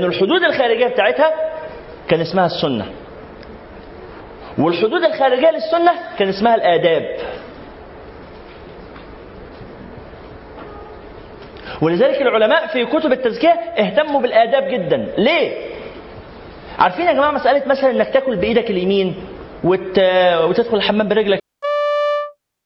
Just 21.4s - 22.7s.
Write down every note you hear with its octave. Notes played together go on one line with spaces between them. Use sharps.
D5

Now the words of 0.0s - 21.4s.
الحدود الخارجية بتاعتها كان اسمها السنة. والحدود الخارجية للسنة كان اسمها الآداب. ولذلك العلماء في كتب التزكية اهتموا بالآداب جدا. ليه؟ عارفين يا جماعة مسألة مثلا إنك تاكل بإيدك اليمين وت... وتدخل الحمام برجلك